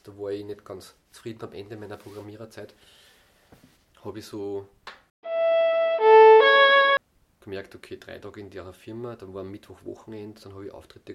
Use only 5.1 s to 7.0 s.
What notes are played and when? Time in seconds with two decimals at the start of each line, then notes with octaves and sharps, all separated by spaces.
5.28 E5
6.01 A4
6.43 C#5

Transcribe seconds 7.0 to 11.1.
gemerkt, okay, drei Tage in der Firma, dann war Mittwoch Wochenende, dann habe ich Auftritte